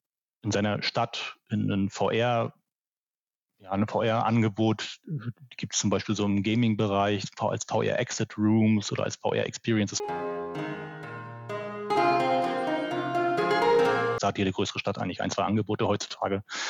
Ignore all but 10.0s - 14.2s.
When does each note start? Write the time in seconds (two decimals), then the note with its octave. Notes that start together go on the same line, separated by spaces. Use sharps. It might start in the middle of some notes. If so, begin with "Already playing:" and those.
Already playing: G#4
10.08 F2
10.55 D#3 G#3
11.03 A#2
11.49 G#3
11.90 G#4
11.96 C3 F4
12.20 C4
12.43 F3 A#3 C4
12.67 D#4
12.91 C3 F4
13.15 F4
13.37 F3 G#3 G#4
13.51 G#4
13.62 A#4
13.79 C4
13.85 A#2 A#3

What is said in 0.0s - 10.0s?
in seiner Stadt in einen VR ja, ein VR-Angebot gibt es zum Beispiel so im Gaming-Bereich als VR-Exit-Rooms oder als VR-Experiences.